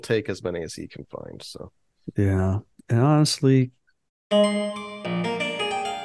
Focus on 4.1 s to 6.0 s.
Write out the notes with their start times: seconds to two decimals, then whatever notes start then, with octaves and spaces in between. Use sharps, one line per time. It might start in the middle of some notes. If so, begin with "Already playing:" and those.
4.31 G#3
4.44 C6
4.76 D6
5.05 A#1
5.24 A#3
5.40 D4
5.59 G#4
5.71 G5
5.85 F5